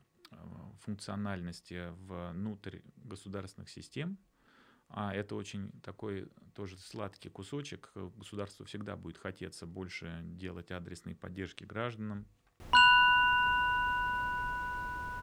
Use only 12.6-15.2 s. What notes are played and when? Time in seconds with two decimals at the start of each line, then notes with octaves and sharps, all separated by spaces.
12.73 B5 F#6 F7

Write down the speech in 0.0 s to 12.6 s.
э, функциональности внутрь государственных систем, а это очень такой тоже сладкий кусочек. Государству всегда будет хотеться больше делать адресной поддержки гражданам,